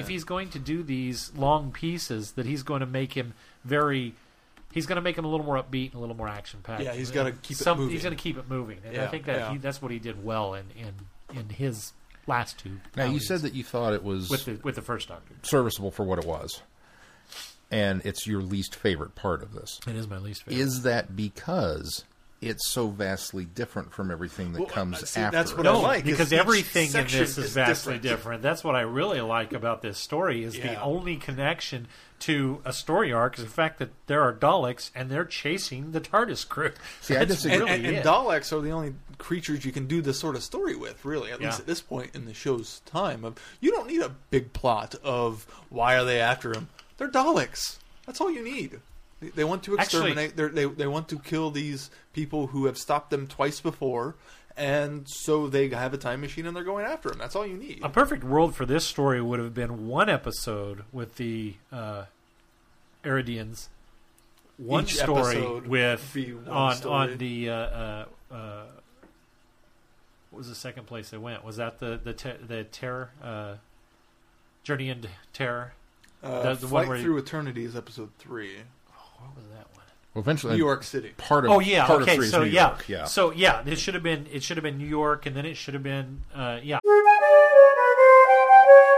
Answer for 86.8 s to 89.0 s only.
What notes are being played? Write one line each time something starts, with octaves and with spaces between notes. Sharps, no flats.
G#4
G#5
D5
C#5
B4
C5
G5
G5
C#5